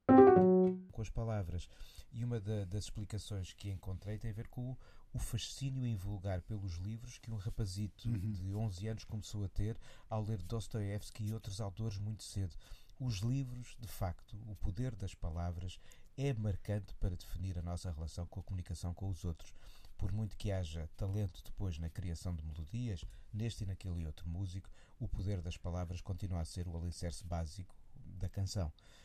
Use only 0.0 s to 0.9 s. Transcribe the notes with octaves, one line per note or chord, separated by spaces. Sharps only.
C4
G4
F#4
F#3